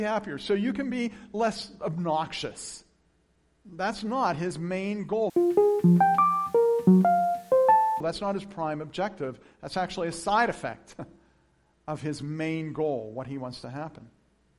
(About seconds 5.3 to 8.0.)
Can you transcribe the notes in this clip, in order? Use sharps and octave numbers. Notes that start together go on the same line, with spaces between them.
F4
G#4
F3
G5
D6
A#4
F#3
F5
C5
A5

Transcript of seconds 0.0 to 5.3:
happier, so you can be less obnoxious. That's not his main goal.